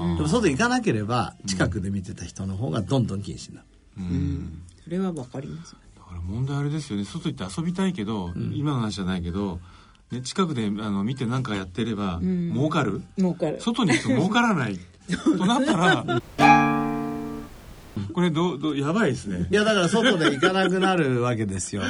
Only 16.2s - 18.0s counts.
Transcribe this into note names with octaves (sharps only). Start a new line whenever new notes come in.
D3 A#3 D5 G5 G#5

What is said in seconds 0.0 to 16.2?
ん、でも外行かなければ近くで見てた人の方がどんどん禁止になる、うん、それはわかりますこれ問題あれですよね。外行って遊びたいけど、うん、今の話じゃないけど、ね、近くであの見て何かやってれば、うん、儲かる。儲かる。外に行くと儲からないとなったら、